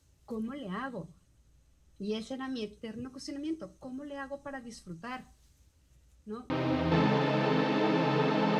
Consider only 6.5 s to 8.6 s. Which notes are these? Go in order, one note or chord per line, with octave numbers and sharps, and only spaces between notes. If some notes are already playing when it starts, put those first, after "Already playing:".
Already playing: E2 C3 E3 C4 D#4
C#3 E3 G#3 C4 D#4 A4 A5